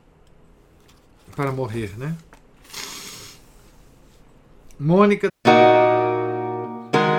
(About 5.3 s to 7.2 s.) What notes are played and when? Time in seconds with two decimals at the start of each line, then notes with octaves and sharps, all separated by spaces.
5.45 A#2 A#3 D#4 F#4 A#4
6.93 D#3 G#3 F#4 A#4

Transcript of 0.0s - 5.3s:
para morrer, né? Mônica